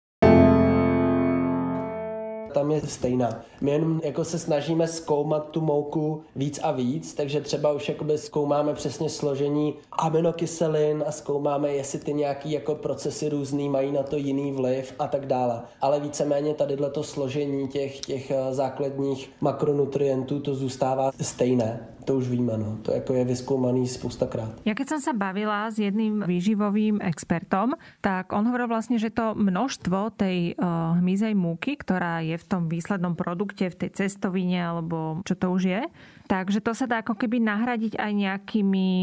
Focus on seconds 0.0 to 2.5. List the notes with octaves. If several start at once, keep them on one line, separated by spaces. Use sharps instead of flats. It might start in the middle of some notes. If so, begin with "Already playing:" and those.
F2 C3 G#3 A3